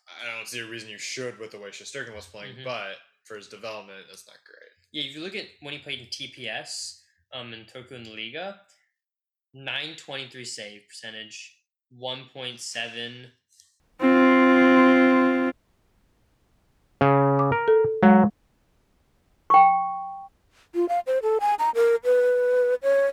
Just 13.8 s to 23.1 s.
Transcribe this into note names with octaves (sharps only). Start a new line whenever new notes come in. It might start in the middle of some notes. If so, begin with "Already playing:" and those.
C4 F4
C#3
D6
A#4
A4
F#3 G#3
G5 C#6
F4
F5
C5
A4
G#5
A#5
A#4
B4
C#5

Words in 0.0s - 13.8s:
I don't see a reason you should with the way Shesterkin was playing, Mhm. but for his development, that's not great. Yeah, if you look at when he played in TPS, um, in Turku and Liiga, nine twenty three save percentage, one point seven